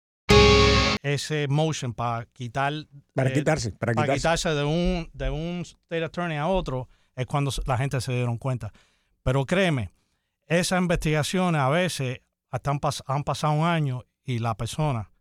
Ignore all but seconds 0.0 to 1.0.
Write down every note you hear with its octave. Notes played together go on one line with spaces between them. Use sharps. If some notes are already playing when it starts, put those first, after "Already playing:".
C2 F2 G#2 G#3 C4 G#4 C#5